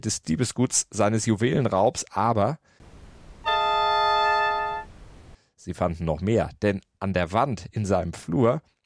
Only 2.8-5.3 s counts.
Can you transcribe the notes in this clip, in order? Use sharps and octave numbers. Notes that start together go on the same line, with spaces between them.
G#4 D#5 F5 A5